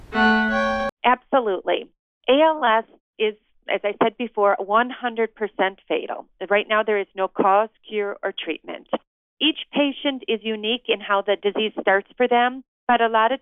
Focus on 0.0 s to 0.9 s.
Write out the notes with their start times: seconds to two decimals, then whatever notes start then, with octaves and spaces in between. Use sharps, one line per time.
0.12 A3 F#5
0.49 C#5 G5